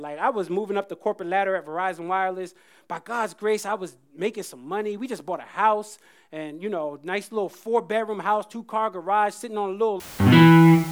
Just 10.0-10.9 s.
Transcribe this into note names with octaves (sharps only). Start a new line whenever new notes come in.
G2
B2
E3